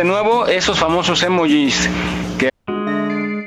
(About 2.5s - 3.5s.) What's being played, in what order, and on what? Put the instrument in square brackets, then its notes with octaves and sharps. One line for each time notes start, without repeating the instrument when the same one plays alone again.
[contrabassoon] G1 [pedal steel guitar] G#3 [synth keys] F#4
[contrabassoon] D3 [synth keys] E5 A#6
[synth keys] A6 C7 D7